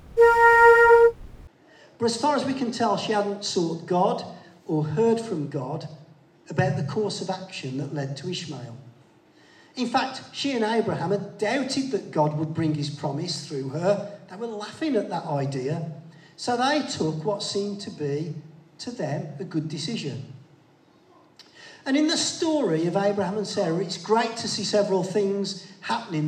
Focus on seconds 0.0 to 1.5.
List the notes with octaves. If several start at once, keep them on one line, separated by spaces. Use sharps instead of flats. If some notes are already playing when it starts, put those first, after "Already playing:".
A#4